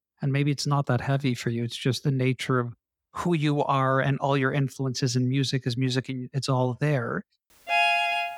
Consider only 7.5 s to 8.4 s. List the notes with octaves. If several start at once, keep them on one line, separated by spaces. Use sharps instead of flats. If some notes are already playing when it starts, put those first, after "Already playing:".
F5 G#5